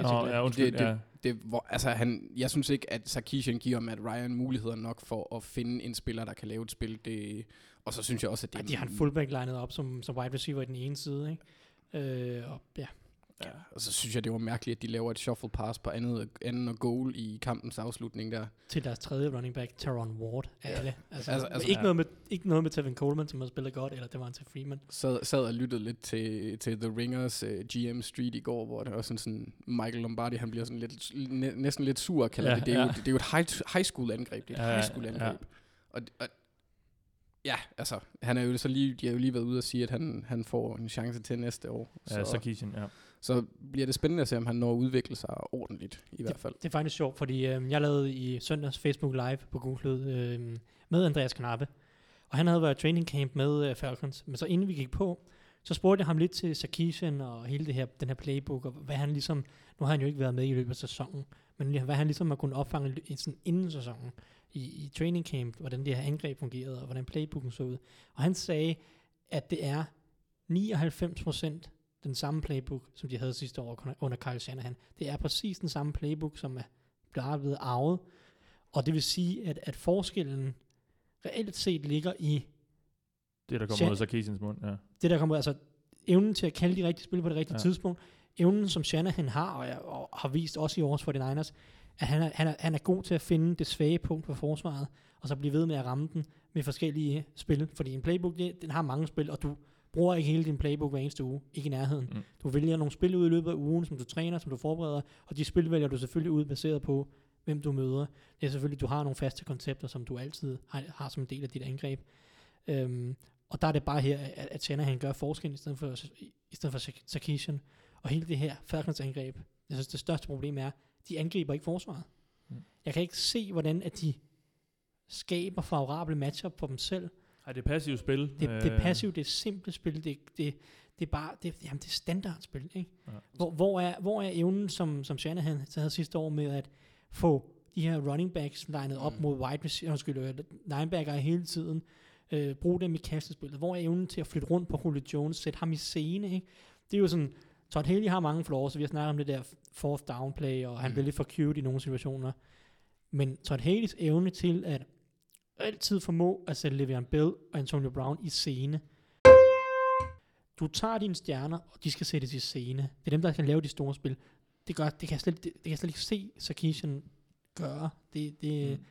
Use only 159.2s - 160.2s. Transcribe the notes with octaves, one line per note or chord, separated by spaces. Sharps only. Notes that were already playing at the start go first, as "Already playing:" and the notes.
C5